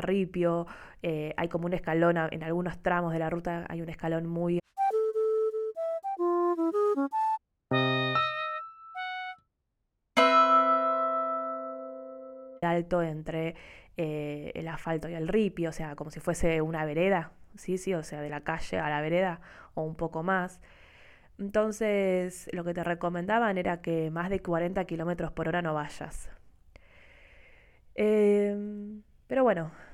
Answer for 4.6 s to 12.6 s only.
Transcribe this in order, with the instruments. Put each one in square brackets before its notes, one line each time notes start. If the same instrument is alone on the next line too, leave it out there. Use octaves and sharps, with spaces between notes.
[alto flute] G5
A4
A4
A4
E5
G5
F4
E4
G#4
C#4
A5
[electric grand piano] C3 [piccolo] D#5
[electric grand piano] E6
[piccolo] F#5
[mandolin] C4 B4 E5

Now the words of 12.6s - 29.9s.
alto entre el asfalto y el ripio, o sea, como si fuese una vereda, sí, sí, o sea, de la calle a la vereda o un poco más. Entonces, lo que te recomendaban era que más de 40 kilómetros por hora no vayas. Em, pero bueno,